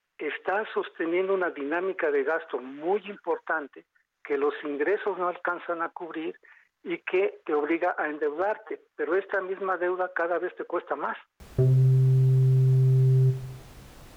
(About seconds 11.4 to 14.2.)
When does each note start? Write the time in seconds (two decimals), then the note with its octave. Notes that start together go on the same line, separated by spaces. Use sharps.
11.58 C3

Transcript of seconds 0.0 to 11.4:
estás sosteniendo una dinámica de gasto muy importante que los ingresos no alcanzan a cubrir y que te obliga a endeudarte, pero esta misma deuda cada vez te cuesta más,